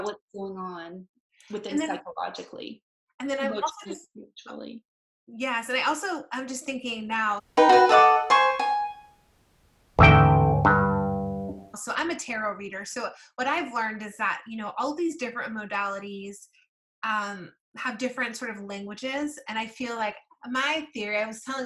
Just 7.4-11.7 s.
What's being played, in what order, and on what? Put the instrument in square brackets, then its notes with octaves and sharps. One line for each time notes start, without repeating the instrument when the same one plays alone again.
[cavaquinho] D#4 B4 G5
F#4 B4
A4 D#5 F#5 D6
C5 G#5 C#6
G#5
[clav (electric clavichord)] A1 E5 G5 [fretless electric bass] D#2 G#2 D3
[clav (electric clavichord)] G2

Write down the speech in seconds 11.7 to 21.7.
So I'm a tarot reader. So what I've learned is that you know all these different modalities um, have different sort of languages, and I feel like my theory, I was telling